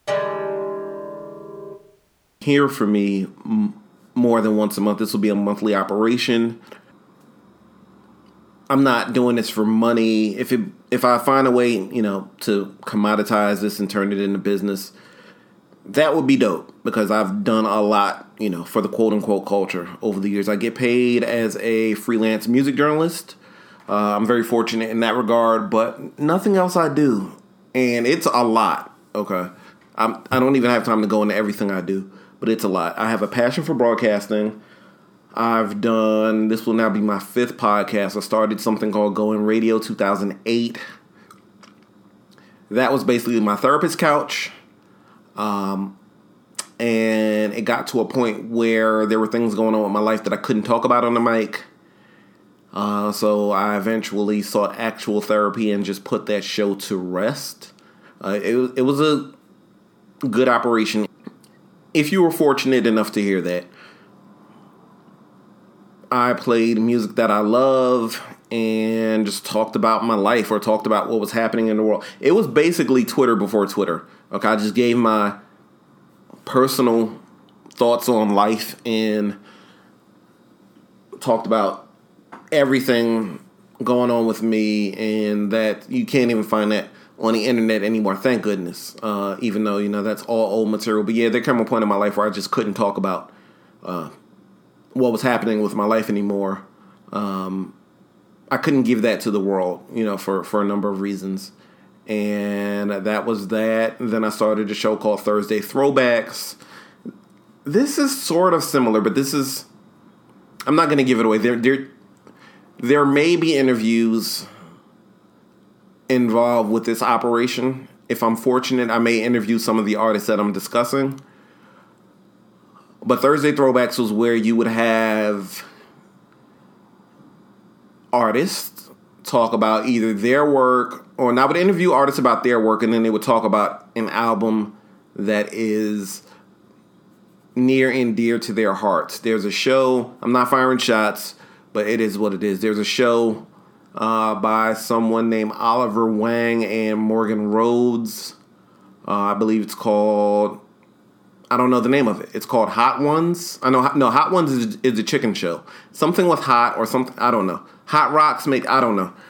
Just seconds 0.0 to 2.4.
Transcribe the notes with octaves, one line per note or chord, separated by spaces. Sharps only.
D3 E3 G3 G#3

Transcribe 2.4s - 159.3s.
hear from me m- more than once a month. This will be a monthly operation. I'm not doing this for money. If it if I find a way, you know, to commoditize this and turn it into business, that would be dope because I've done a lot, you know, for the quote unquote culture over the years. I get paid as a freelance music journalist. Uh, I'm very fortunate in that regard, but nothing else I do, and it's a lot. Okay, I'm, I don't even have time to go into everything I do, but it's a lot. I have a passion for broadcasting. I've done, this will now be my fifth podcast. I started something called Going Radio 2008. That was basically my therapist couch. Um, and it got to a point where there were things going on with my life that I couldn't talk about on the mic. Uh, so I eventually sought actual therapy and just put that show to rest. Uh, it, it was a good operation. If you were fortunate enough to hear that, I played music that I love and just talked about my life or talked about what was happening in the world. It was basically Twitter before Twitter. Okay, I just gave my personal thoughts on life and talked about everything going on with me and that you can't even find that on the internet anymore. Thank goodness. Uh, even though you know that's all old material, but yeah, there came a point in my life where I just couldn't talk about uh, what was happening with my life anymore. Um, I couldn't give that to the world, you know, for for a number of reasons, and that was that. Then I started a show called Thursday Throwbacks. This is sort of similar, but this is. I'm not going to give it away. There, there, there may be interviews involved with this operation. If I'm fortunate, I may interview some of the artists that I'm discussing. But Thursday Throwbacks was where you would have artists talk about either their work or and I would interview artists about their work and then they would talk about an album that is near and dear to their hearts. There's a show, I'm not firing shots, but it is what it is. There's a show uh, by someone named Oliver Wang and Morgan Rhodes. Uh, I believe it's called. I don't know the name of it. It's called Hot Ones. I know. No, Hot Ones is is a chicken show. Something with hot or something. I don't know. Hot Rocks make. I don't know.